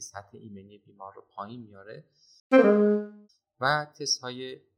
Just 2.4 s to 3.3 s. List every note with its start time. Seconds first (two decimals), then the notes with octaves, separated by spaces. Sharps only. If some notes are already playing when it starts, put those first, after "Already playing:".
2.53 C4
2.58 A#3
2.63 G#3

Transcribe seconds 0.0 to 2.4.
سطح ایمنی بیمار رو پایین میاره